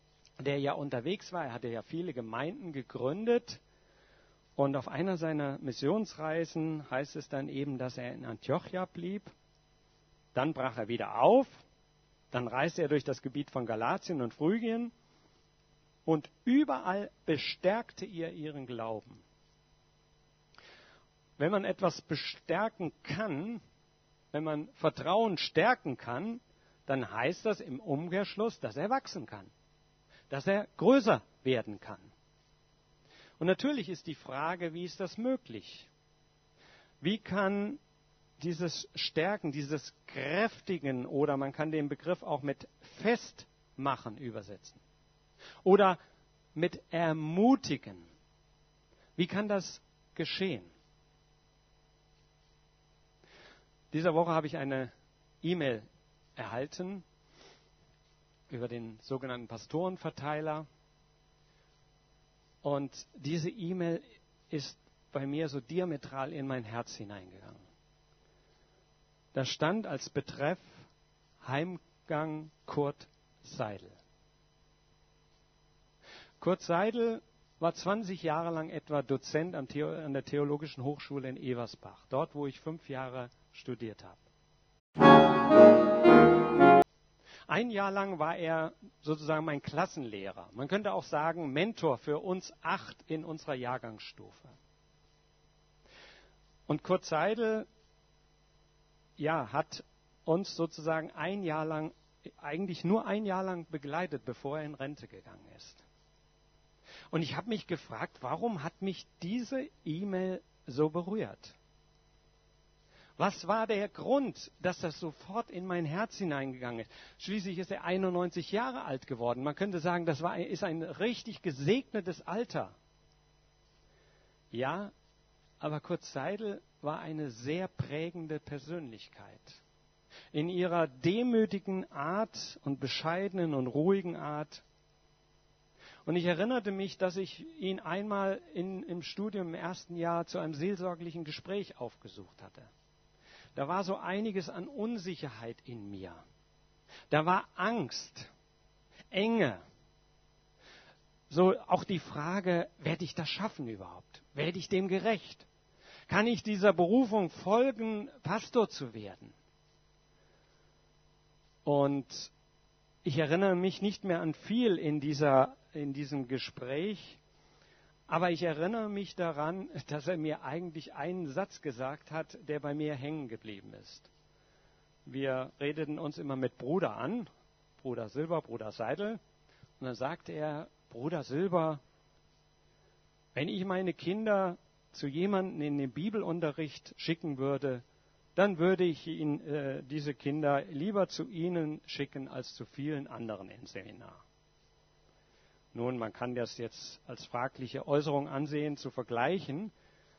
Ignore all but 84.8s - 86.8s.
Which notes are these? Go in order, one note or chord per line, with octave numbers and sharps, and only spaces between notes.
D#2 C#3 F#3 C#4
A#2 G#3 D#4
D#2 D#3 G#3 B3 F4
C#3 F#3 C#4 F4